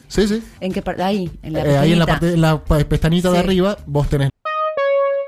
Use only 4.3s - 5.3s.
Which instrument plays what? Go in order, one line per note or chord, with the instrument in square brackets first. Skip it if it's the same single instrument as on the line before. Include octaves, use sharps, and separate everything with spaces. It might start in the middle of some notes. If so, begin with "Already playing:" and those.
[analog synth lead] D#5
C#5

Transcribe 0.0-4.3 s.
Sí, sí. ¿En qué parte? Ahí, en la Eh, ahí en la, parte, en la pestañita de arriba, vos tenés